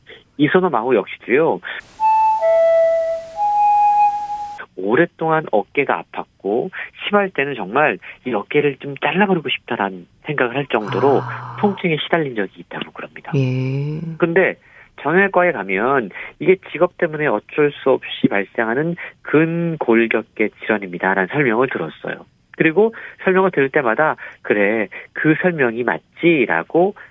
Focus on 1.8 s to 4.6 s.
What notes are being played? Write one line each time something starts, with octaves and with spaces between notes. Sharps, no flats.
A5
E5
G#5